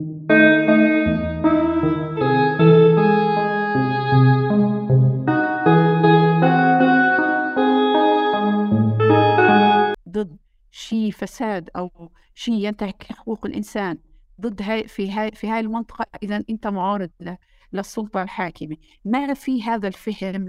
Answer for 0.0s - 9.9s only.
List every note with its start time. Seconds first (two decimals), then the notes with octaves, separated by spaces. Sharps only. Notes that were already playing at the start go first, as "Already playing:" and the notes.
Already playing: D#3
0.29 A3 D#4
0.68 A3 D#4
1.06 E2
1.44 D#4 E4
1.83 D#3
2.17 A4
2.21 C3 G#4
2.59 E3 A4
2.97 G#3 G#4
3.37 G#3
3.75 C3
4.12 C3
4.50 G#3
4.90 C3
5.27 D#4 F#4
5.66 E3 G#4
6.03 E3 G#4
6.42 C4 F#4
6.80 C4 F#4
7.19 D#4
7.56 C4 G#4
7.94 D#4
8.33 G#3
8.71 A2
8.99 A4
9.10 D#4 G#4
9.38 F#4
9.48 G#3 G#4